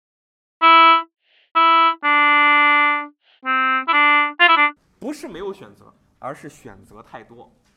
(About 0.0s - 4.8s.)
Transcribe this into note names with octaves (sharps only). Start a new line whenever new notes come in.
E4
E4
D4
C4
E4
D4
F4
E4
D4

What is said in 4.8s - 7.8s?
不是没有选择，而是选择太多，